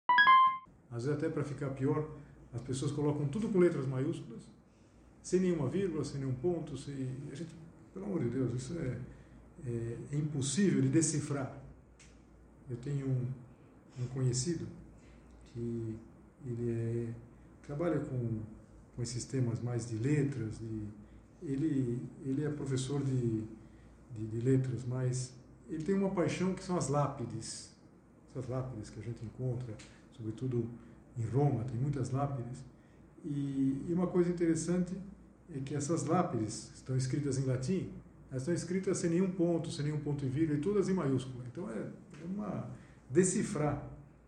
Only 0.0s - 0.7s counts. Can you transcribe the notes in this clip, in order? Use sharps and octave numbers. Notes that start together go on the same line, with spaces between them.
B5
G#6
C6